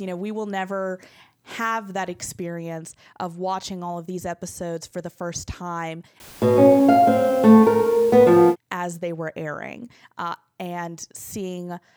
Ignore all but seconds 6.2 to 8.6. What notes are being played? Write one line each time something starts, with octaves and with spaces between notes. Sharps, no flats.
B2
C#4
F5
C4
A3
A#4
B3
F3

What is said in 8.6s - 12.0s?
as they were airing uh, and seeing